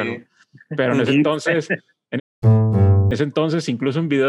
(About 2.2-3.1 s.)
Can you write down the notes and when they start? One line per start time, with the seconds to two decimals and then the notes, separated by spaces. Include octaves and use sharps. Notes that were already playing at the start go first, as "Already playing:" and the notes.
2.44 A2
2.73 G2